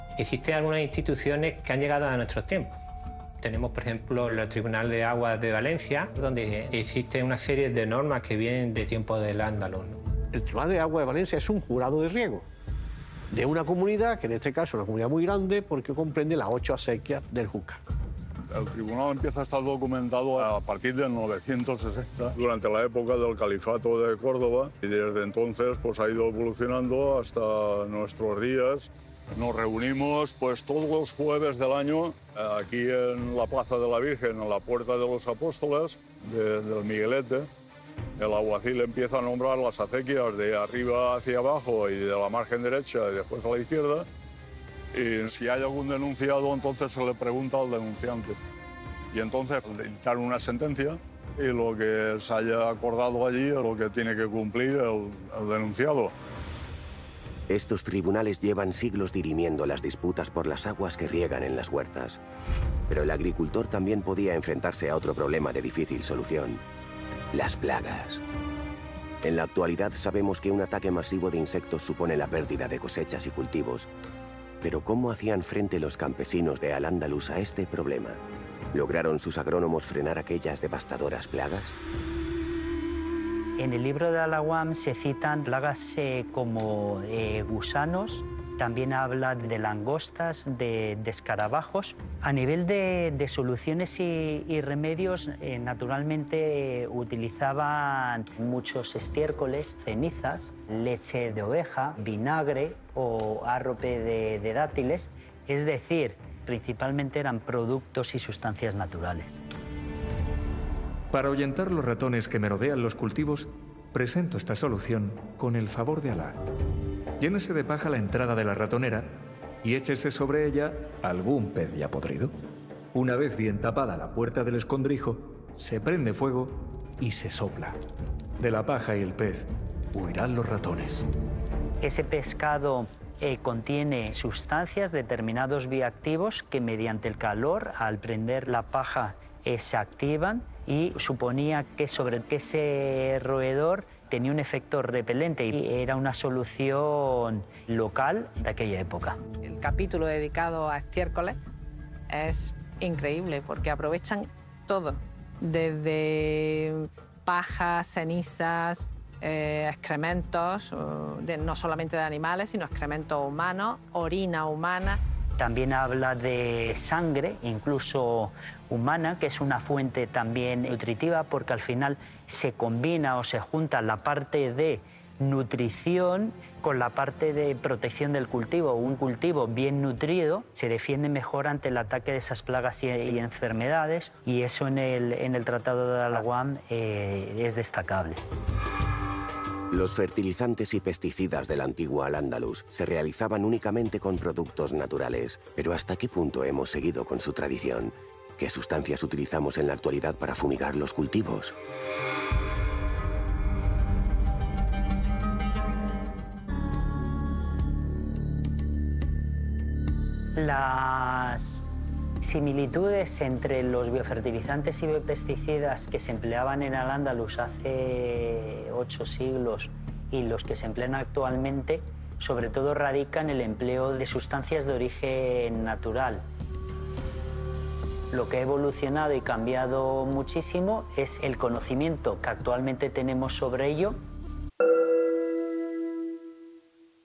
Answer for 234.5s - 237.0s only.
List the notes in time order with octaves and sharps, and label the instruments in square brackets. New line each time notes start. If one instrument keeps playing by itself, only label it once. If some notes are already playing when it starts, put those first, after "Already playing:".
[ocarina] E4 [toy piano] B4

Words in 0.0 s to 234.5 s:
Existen algunas instituciones que han llegado a nuestros tiempos. Tenemos, por ejemplo, el Tribunal de Aguas de Valencia, donde existe una serie de normas que vienen de tiempo del Andaluz. ¿no? El Tribunal de Agua de Valencia es un jurado de riego de una comunidad, que en este caso es una comunidad muy grande, porque comprende las ocho acequias del Júcar. El tribunal empieza a estar documentado a partir del 960, durante la época del califato de Córdoba, y desde entonces pues, ha ido evolucionando hasta nuestros días. Nos reunimos pues, todos los jueves del año aquí en la Plaza de la Virgen, en la Puerta de los Apóstoles, de- del Miguelete. El alguacil empieza a nombrar las acequias de arriba hacia abajo y de la margen derecha y después a la izquierda. Y si hay algún denunciado, entonces se le pregunta al denunciante. Y entonces le dictan una sentencia y lo que se haya acordado allí es lo que tiene que cumplir el denunciado. Estos tribunales llevan siglos dirimiendo las disputas por las aguas que riegan en las huertas. Pero el agricultor también podía enfrentarse a otro problema de difícil solución, las plagas. En la actualidad sabemos que un ataque masivo de insectos supone la pérdida de cosechas y cultivos. Pero ¿cómo hacían frente los campesinos de Al-Ándalus a este problema? ¿Lograron sus agrónomos frenar aquellas devastadoras plagas? En el libro de Alawam se citan plagas como eh, gusanos, también habla de langostas, de, escarabajos. A nivel de, soluciones y, remedios, eh, naturalmente utilizaban muchos estiércoles, cenizas, leche de oveja, vinagre o arrope de dátiles, es decir, principalmente eran productos y sustancias naturales. Para ahuyentar los ratones que merodean los cultivos, presento esta solución con el favor de Alá. Llénese de paja la entrada de la ratonera y échese sobre ella algún pez ya podrido. Una vez bien tapada la puerta del escondrijo, se prende fuego y se sopla. De la paja y el pez huirán los ratones. Ese pescado eh, contiene sustancias, determinados bioactivos que mediante el calor, al prender la paja, eh, se activan y suponía que sobre ese roedor tenía un efecto repelente y era una solución local de aquella época. El capítulo dedicado a estiércoles es increíble porque aprovechan todo, desde pajas, cenizas, eh, excrementos, no solamente de animales, sino excrementos humanos, orina humana. También habla de sangre, incluso humana, que es una fuente también nutritiva porque al final se combina o se junta la parte de nutrición con la parte de protección del cultivo. Un cultivo bien nutrido se defiende mejor ante el ataque de esas plagas y, enfermedades y eso en el, Tratado de Alawam eh, es destacable. Los fertilizantes y pesticidas del antiguo Al-Ándalus se realizaban únicamente con productos naturales. Pero ¿hasta qué punto hemos seguido con su tradición? ¿Qué sustancias utilizamos en la actualidad para fumigar los cultivos? Las similitudes entre los biofertilizantes y biopesticidas que se empleaban en Al-Ándalus hace ocho siglos y los que se emplean actualmente, sobre todo radican el empleo de sustancias de origen natural. Lo que ha evolucionado y cambiado muchísimo es el conocimiento que actualmente tenemos sobre ello.